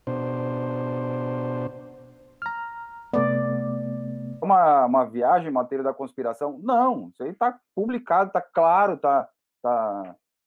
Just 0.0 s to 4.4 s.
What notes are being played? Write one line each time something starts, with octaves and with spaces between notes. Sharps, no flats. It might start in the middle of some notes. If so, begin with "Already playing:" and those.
B2 D4 C5
A#5 F6
C3 A3 B3 D5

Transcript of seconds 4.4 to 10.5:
uma, uma viagem matéria da conspiração? Não, isso aí está publicado, está claro, está tá,